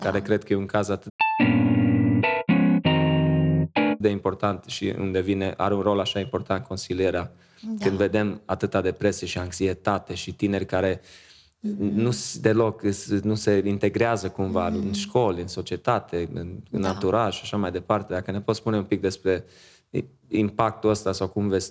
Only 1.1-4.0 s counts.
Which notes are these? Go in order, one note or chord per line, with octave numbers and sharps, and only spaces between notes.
A5
G2 A#2 A#3 B3 C#4 D4
A#4 B4 E5 A5
F3 G#3 B3 C#4
F2 D#3 C4 F#4 D#5 A#5
A3 D4 A#4 B4 D5 G#5